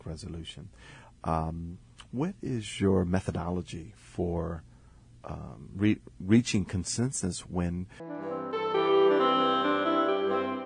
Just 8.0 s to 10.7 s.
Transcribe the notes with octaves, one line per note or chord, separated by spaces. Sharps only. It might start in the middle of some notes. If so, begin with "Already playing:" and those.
Already playing: E3
D4
G2
C4
G2
A4
E3 G4
G2
D4
C4
G2
G3 D4
E4
G2
G4
G2
C4